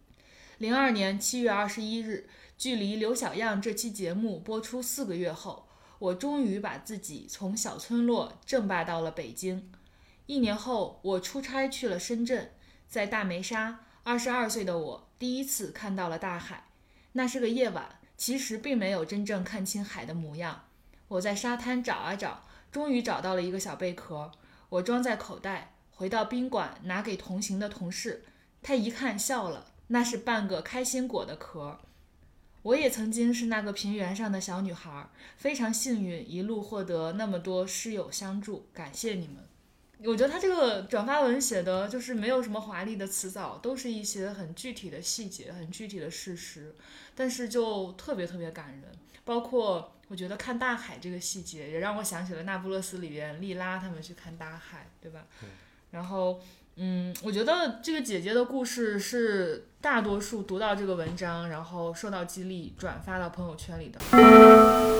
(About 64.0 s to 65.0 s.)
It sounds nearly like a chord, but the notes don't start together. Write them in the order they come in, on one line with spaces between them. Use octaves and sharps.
B3 A4 A3